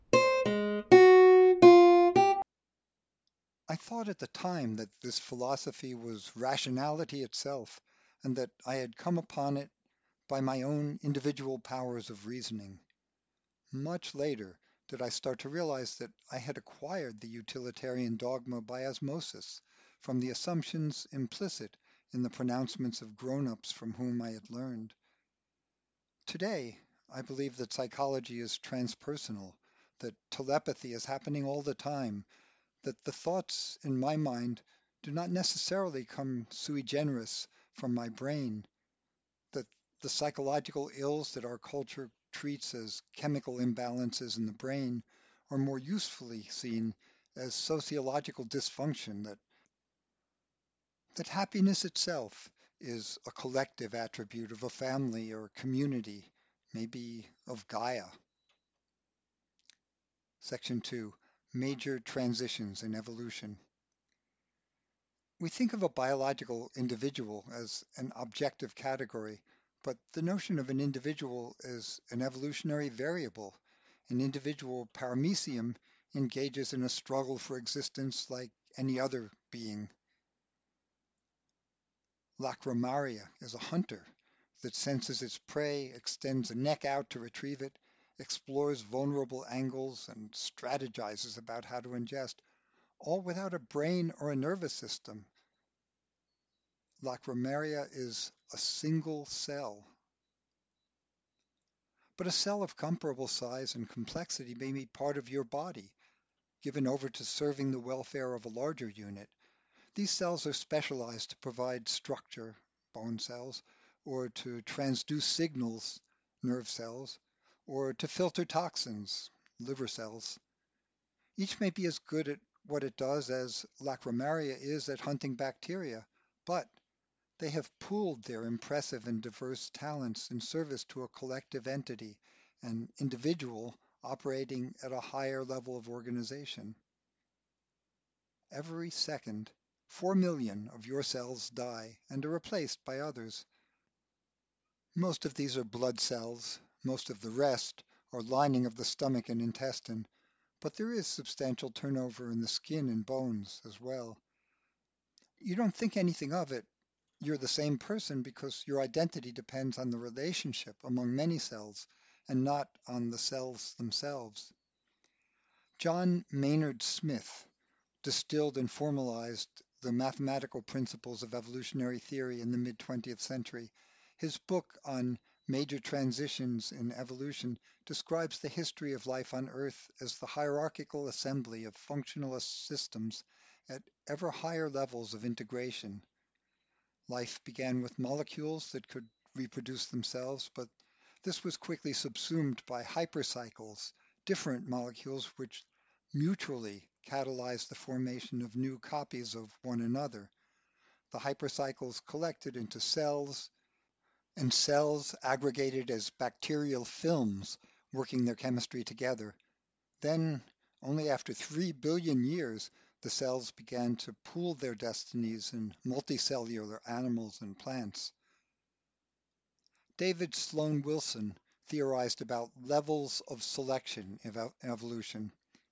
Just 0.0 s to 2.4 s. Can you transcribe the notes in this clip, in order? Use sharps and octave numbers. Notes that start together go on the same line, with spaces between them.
C5
G#3
F#4
F4
G4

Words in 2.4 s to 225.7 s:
I thought at the time that this philosophy was rationality itself, and that I had come upon it by my own individual powers of reasoning. Much later did I start to realize that I had acquired the utilitarian dogma by osmosis from the assumptions implicit in the pronouncements of grown-ups from whom I had learned. Today, I believe that psychology is transpersonal, that telepathy is happening all the time, that the thoughts in my mind do not necessarily come sui generis from my brain, the psychological ills that our culture treats as chemical imbalances in the brain are more usefully seen as sociological dysfunction, that, that happiness itself is a collective attribute of a family or community, maybe of Gaia. Section 2 major transitions in evolution. We think of a biological individual as an objective category, but the notion of an individual is an evolutionary variable. An individual paramecium engages in a struggle for existence like any other being. Lacrymaria is a hunter that senses its prey, extends a neck out to retrieve it, explores vulnerable angles, and strategizes about how to ingest, all without a brain or a nervous system. Lacrymaria is a single cell. But a cell of comparable size and complexity may be part of your body, given over to serving the welfare of a larger unit. These cells are specialized to provide structure, bone cells, or to transduce signals, nerve cells, or to filter toxins, liver cells. Each may be as good at what it does as Lacrymaria is at hunting bacteria, but they have pooled their impressive and diverse talents in service to a collective entity, an individual operating at a higher level of organization. Every second, 4 million of your cells die and are replaced by others. Most of these are blood cells, most of the rest are lining of the stomach and intestine, but there is substantial turnover in the skin and bones as well. You don't think anything of it. You're the same person because your identity depends on the relationship among many cells and not on the cells themselves. John Maynard Smith distilled and formalized the mathematical principles of evolutionary theory in the mid 20th century. His book on major transitions in evolution describes the history of life on Earth as the hierarchical assembly of functionalist systems at ever higher levels of integration. Life began with molecules that could reproduce themselves, but this was quickly subsumed by hypercycles, different molecules which mutually catalyze the formation of new copies of one another. The hypercycles collected into cells, and cells aggregated as bacterial films working their chemistry together. Then, only after three billion years, the cells began to pool their destinies in multicellular animals and plants. David Sloan Wilson theorized about levels of selection in evolution.